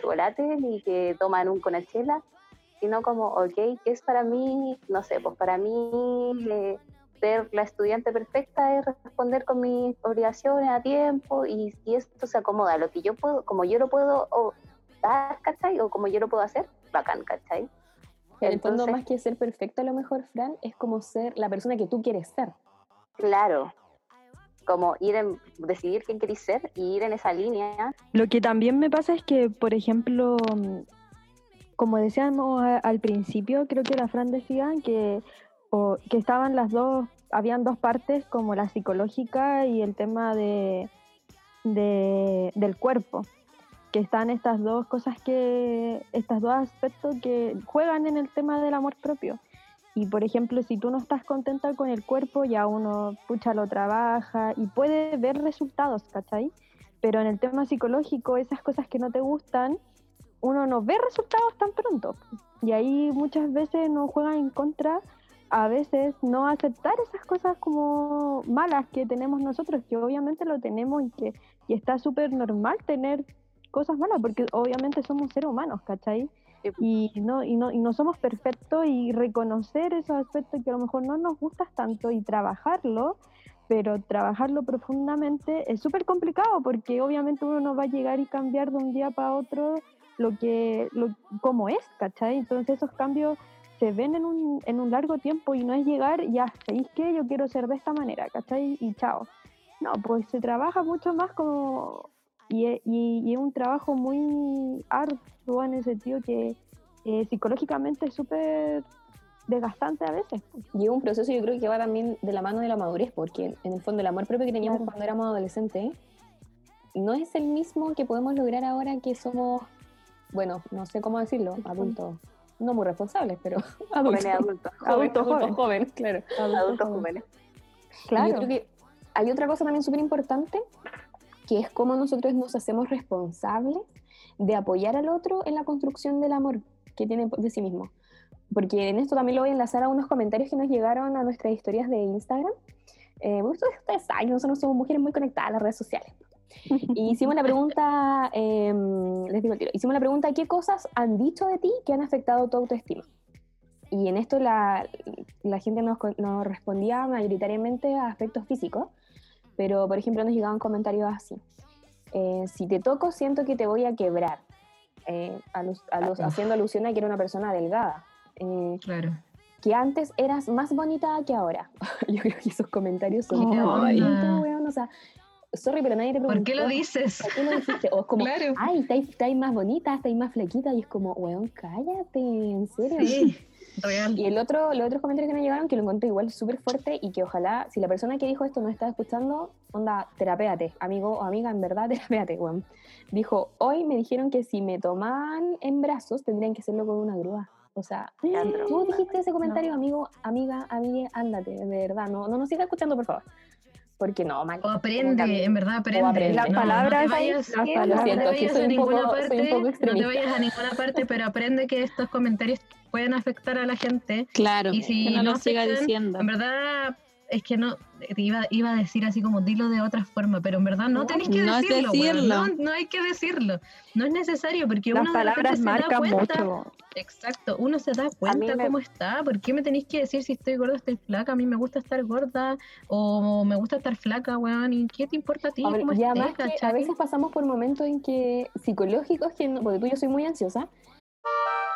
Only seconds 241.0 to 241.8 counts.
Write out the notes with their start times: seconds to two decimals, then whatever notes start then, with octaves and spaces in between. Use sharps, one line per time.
241.25 A#4 D5
241.46 E5 G5